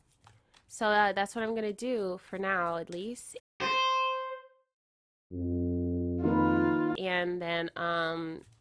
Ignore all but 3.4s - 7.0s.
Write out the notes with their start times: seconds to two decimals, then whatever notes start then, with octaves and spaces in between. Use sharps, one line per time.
3.61 C5
5.32 F2
6.24 D#3 A#3 D#4 F4 B4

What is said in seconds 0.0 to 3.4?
So uh, that's what I'm gonna do for now, at least.